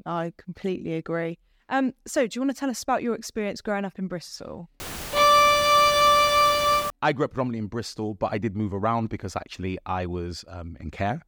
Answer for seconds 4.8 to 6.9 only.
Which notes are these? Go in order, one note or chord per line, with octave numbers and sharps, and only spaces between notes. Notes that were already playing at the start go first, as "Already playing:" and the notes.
D5 D6